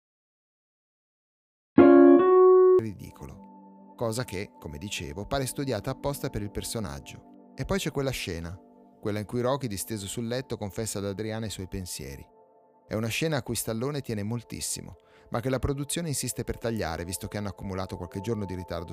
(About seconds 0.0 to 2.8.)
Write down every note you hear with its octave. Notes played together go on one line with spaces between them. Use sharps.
C#4 F4 G#4 C#5 D5
F#4